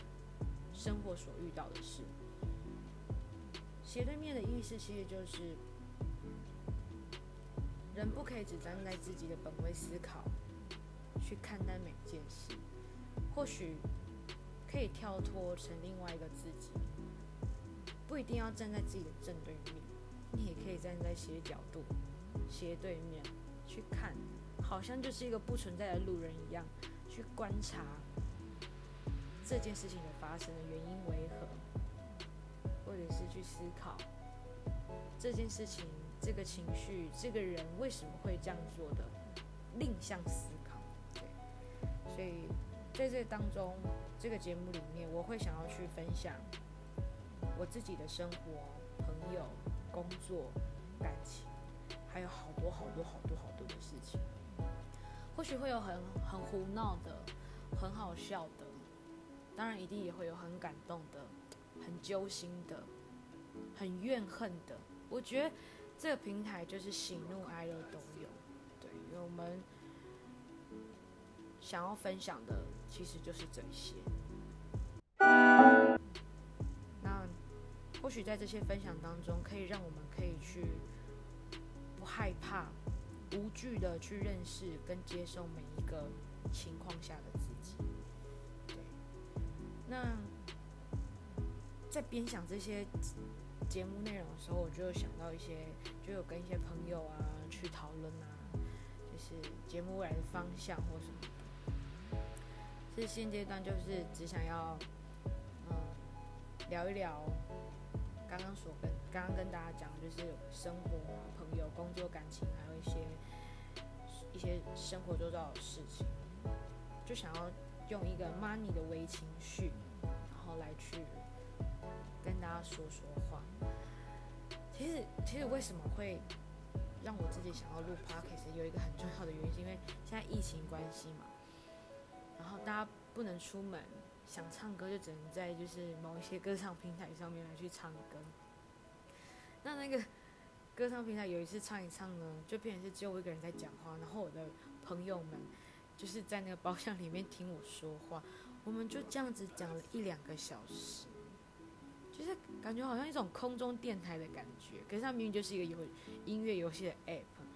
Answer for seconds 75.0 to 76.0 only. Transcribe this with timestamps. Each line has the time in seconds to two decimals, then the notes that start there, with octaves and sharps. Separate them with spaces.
75.20 B3 D#4 G4 E5 F#6
75.59 A2 C4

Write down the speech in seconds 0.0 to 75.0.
生活所遇到的事。斜对面的意思其实就是，人不可以只站在自己的本位思考去看待每件事，或许可以跳脱成另外一个自己，不一定要站在自己的正对面，你也可以站在斜角度、斜对面去看，好像就是一个不存在的路人一样。去观察这件事情的发生的原因为何，或者是去思考这件事情、这个情绪、这个人为什么会这样做的，另向思考。对，所以在这当中，这个节目里面，我会想要去分享我自己的生活、朋友、工作、感情，还有好多好多好多好多的事情。或许会有很很胡闹的，很好笑的，当然一定也会有很感动的，很揪心的，很怨恨的。我觉得这个平台就是喜怒哀乐都有，对，我们想要分享的其实就是这些。